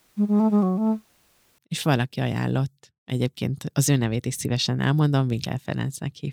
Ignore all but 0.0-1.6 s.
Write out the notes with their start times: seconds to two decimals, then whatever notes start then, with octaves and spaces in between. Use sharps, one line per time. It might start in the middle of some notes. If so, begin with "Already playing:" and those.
0.17 G#3
0.28 G#3
0.40 A3
0.51 G#3
0.62 F#3
0.77 A3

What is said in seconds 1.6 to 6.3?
És valaki ajánlott. Egyébként az ő nevét is szívesen elmondom, Winkler Ferencnek